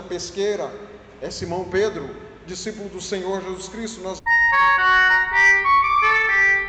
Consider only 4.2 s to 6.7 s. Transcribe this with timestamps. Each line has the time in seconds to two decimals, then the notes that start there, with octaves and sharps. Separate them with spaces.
4.26 A#5
4.52 C#5
4.78 F#4
5.10 A#5
5.33 G4
5.64 C#6
5.83 D6
6.03 A4
6.29 G4